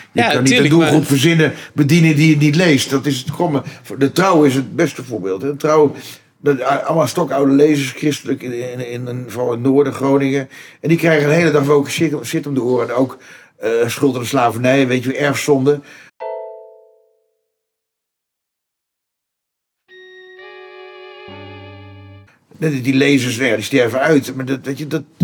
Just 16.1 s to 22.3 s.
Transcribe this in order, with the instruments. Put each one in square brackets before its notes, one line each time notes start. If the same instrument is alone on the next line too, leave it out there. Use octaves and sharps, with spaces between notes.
[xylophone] A4 B4 C5 E5 A5 A#5
[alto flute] F#4 [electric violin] A#6
[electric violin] G#4 D5 [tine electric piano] A#6
[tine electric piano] G2 C#4 D4